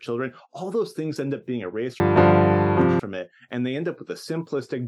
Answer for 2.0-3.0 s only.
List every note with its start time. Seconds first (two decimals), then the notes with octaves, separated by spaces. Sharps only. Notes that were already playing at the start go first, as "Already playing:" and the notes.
Already playing: G2 D3 F3
2.16 G2 D3 F3
2.77 C3 F3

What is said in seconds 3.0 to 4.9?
from it, and they end up with a simplistic